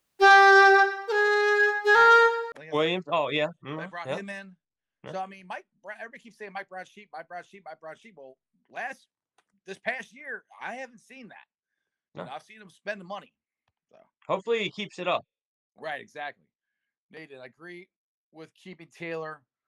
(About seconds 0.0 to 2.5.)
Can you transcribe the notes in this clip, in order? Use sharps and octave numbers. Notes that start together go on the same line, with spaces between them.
G4
A#4
G#4
G#4
A#4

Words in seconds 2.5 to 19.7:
I think Williams. Oh yeah. They mhm, brought yeah. him in. Yeah. So I mean, Mike. Everybody keeps saying Mike Brown sheep, Mike Brown sheep, Mike Brown sheep. Well, last this past year, I haven't seen that. No. I've seen him spend the money. So hopefully he keeps it up. Right, exactly. Nathan, I agree with keeping Taylor